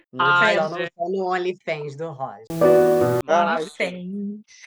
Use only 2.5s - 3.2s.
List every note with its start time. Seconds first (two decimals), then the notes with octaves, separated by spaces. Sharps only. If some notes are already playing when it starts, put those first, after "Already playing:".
Already playing: E3
2.61 B3 F#4 D5
3.01 B2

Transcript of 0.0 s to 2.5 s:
No, Ai, só, no, gente, só no OnlyFans do Rosa.